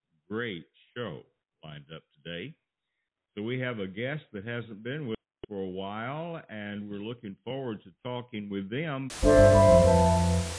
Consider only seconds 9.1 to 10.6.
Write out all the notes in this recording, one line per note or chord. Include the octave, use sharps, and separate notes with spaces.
G1 G2 D4 A4 C5 E5
G1 G2
G1 G2 C5 E5 B5
F2
F2 B4 E5 A5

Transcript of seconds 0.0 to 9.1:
great show lined up today. So we have a guest that hasn't been with us for a while, and we're looking forward to talking with them.